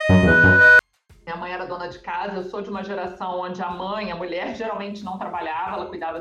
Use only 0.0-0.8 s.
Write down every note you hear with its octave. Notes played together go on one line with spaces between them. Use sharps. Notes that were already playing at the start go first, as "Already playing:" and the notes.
Already playing: D#5
F#2
F#2
E2 B4
F#2
D#5